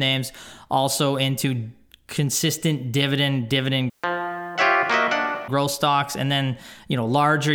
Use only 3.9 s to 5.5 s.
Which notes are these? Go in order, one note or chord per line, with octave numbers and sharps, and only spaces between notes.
F3
F4 G4 C#5 E5 F#5
A#3 F#4 D#5 E5
D4 F#5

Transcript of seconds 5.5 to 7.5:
growth stocks and then you know larger